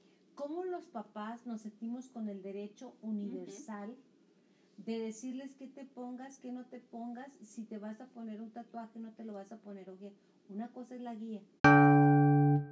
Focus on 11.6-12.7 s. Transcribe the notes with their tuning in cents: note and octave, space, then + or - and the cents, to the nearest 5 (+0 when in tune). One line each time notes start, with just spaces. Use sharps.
D3 -30 G5 +0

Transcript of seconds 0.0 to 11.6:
¿Cómo los papás nos sentimos con el derecho universal de decirles que te pongas, que no te pongas, si te vas a poner un tatuaje, no te lo vas a poner? Oye, una cosa es la guía